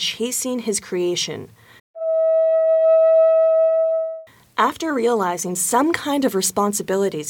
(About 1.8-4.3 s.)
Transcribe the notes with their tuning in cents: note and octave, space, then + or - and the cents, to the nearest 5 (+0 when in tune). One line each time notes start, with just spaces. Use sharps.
E5 -35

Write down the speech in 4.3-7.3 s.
After realizing some kind of responsibilities,